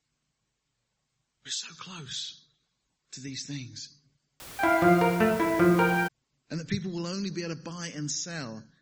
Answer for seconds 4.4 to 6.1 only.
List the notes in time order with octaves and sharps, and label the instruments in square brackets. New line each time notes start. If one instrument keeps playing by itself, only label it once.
[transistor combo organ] G5
[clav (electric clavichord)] E4 [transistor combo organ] F5
[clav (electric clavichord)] F3
A#4
A3
E4
F3
[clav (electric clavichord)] A#4 [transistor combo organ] G5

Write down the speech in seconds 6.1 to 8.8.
And that people will only be able to buy and sell